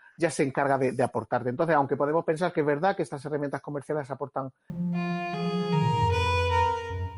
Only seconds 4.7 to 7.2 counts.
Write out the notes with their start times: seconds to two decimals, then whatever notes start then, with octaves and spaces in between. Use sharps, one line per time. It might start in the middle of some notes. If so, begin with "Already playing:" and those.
Already playing: F3
4.94 F4
5.33 F3 G#4
5.43 F3
5.62 F3
5.72 D#3 A#4
5.82 A#2
5.92 G#2
6.01 F2
6.12 B4
6.51 A#4
6.90 F#2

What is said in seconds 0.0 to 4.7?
ya se encarga de, de aportarte. Entonces, aunque podemos pensar que es verdad que estas herramientas comerciales aportan